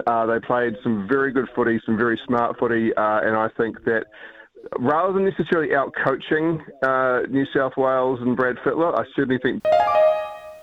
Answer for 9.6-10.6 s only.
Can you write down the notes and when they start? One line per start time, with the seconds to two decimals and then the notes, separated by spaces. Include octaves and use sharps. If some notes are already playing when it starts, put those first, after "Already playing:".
9.65 D#5
9.72 F5
9.80 G#5
9.87 D6
9.95 D#5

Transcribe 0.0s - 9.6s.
Uh, they played some very good footy, some very smart footy, uh, and I think that rather than necessarily out coaching uh, New South Wales and Brad Fittler, I certainly think